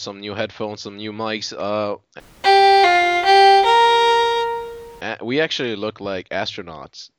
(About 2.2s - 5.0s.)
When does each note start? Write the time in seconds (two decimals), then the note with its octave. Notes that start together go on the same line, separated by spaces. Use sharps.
2.44 G4
2.84 F4
3.25 G4
3.65 A#4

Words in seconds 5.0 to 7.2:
we actually look like astronauts.